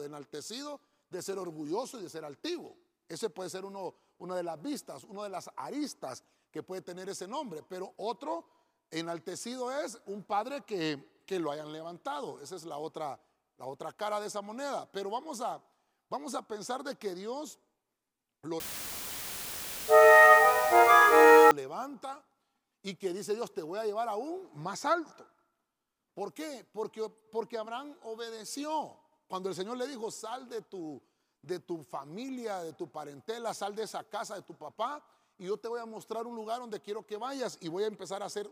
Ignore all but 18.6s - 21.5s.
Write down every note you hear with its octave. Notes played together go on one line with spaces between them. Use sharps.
A4 D#5 F#5 D#6
B4 D#5 G5
F4 A#4 F5 G#5
G#4 B5 D6 D#6
D#4 A#4 G#5 E6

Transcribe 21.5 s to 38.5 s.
levanta y que dice Dios, te voy a llevar aún más alto. ¿Por qué? Porque, porque Abraham obedeció. Cuando el Señor le dijo, sal de tu, de tu familia, de tu parentela, sal de esa casa de tu papá, y yo te voy a mostrar un lugar donde quiero que vayas y voy a empezar a hacer